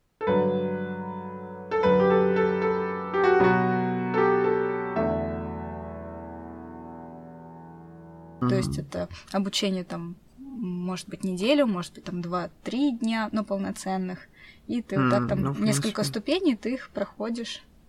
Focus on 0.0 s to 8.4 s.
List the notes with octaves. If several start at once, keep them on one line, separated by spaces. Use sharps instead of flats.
A4
G2 D3 F#3 B4
A4
F#2 D3 F#3 B4
G4
A4
A4
A4
G4
F#4
B2 F#3 B3 F#4
A4
G4
A4
E2 D3 A3 E5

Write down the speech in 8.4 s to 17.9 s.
Угу. То есть это обучение там может быть неделю, может быть там два-три дня, но полноценных. И ты mm, вот так там ну, несколько ступеней, ты их проходишь.